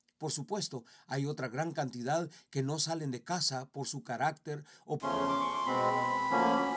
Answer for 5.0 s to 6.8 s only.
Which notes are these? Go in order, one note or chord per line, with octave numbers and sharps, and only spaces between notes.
E2 C#3 F3 A3 C#4 C6
D6
C#6
C6
B2 G#3 C4 B5
D2 D3 F3 A#3 C#4